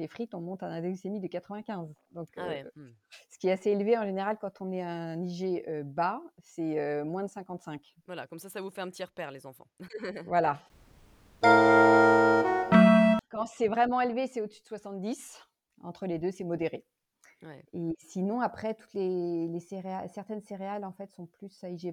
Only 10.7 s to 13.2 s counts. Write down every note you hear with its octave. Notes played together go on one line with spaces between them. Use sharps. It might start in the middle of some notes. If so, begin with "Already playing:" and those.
A2 A#4 F5 F6 C7
F#4
F#3 A3 E5